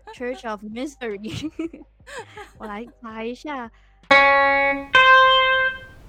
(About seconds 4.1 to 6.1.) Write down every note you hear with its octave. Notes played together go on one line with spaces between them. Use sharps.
C#4
C5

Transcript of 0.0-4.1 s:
《Church of Misery》。我来查一下，